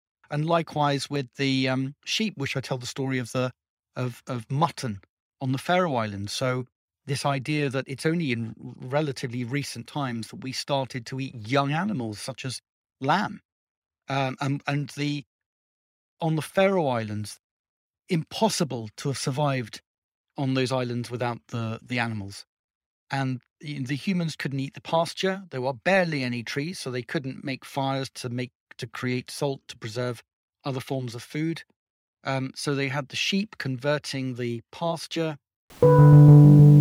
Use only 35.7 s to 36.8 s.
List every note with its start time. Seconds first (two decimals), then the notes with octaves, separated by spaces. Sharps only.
35.83 D3 B4
35.98 D3
36.13 D3
36.29 D3
36.44 G3
36.59 D3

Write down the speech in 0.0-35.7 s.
And likewise with the um, sheep, which I tell the story of the of of mutton on the Faroe Islands. So this idea that it's only in relatively recent times that we started to eat young animals such as lamb, um, and and the on the Faroe Islands, impossible to have survived on those islands without the the animals. And the humans couldn't eat the pasture. There were barely any trees, so they couldn't make fires to make to create salt to preserve other forms of food. Um, so they had the sheep converting the pasture.